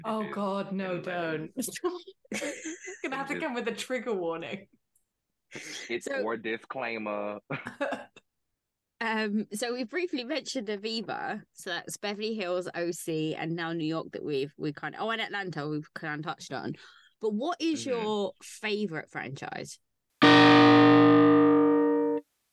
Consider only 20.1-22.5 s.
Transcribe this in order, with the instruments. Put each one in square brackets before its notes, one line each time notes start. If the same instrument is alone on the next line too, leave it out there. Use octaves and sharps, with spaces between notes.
[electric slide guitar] D4 A#4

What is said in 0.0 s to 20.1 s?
Oh God, no, don't. legs. Gonna have to come with a trigger warning. It's So- or disclaimer. Um, so we briefly mentioned Aviva. So that's Beverly Hills, OC, and now New York that we've we kind of oh and Atlanta we've kind of touched on. But what is Mhm. your favorite franchise?